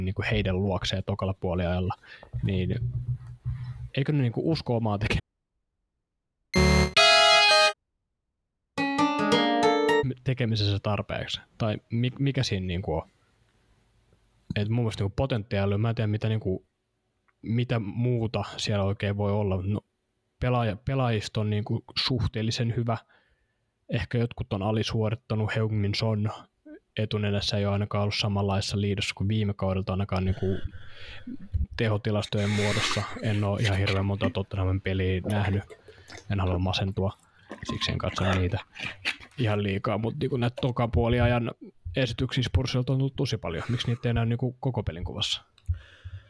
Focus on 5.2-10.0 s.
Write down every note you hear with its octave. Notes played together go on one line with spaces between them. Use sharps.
D2 F#3 C7
G#4 E5 F5
D#5 G6
C#4
D4
G#3
A#3
A4
A#5